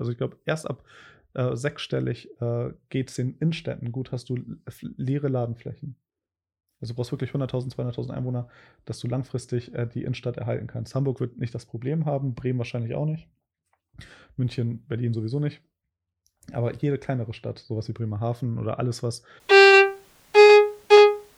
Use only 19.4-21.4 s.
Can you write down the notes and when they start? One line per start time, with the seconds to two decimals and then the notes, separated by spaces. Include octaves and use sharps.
19.50 G4
20.35 G#4
20.91 G#4